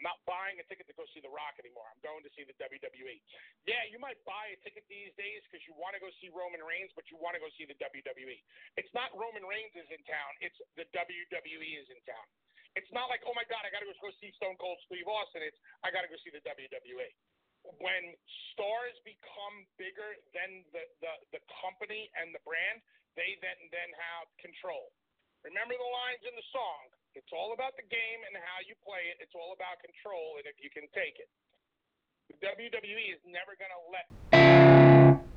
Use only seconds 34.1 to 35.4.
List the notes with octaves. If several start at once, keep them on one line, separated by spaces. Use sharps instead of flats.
C#3 F4 E5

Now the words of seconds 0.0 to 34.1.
I'm not buying a ticket to go see The Rock anymore. I'm going to see the WWE. Yeah, you might buy a ticket these days because you want to go see Roman Reigns, but you want to go see the WWE. It's not Roman Reigns is in town. It's the WWE is in town. It's not like, oh my God, I got to go see Stone Cold Steve Austin. It's I got to go see the WWE. When stars become bigger than the, the, the company and the brand, they then then have control. Remember the lines in the song. It's all about the game and how you play it. It's all about control and if you can take it. The WWE is never going to let